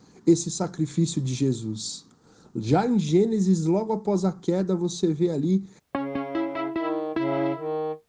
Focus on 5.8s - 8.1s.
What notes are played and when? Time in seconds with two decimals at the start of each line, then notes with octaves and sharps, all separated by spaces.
5.95 C#3 C#4
6.15 C#4
6.35 E4
6.55 E4
6.76 D#3 E4
7.16 C#3 E4
7.56 D#3